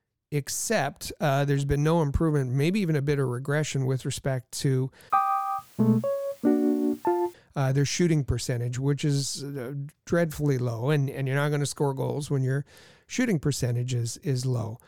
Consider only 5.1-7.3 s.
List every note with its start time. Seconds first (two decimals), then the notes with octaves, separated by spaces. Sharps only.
5.13 G5 D6 D#6
5.79 B2 G#3 A3
6.04 C#5
6.44 A#3 D4 F#4
7.05 F4 A5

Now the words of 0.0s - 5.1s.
except uh, there's been no improvement, maybe even a bit of regression with respect to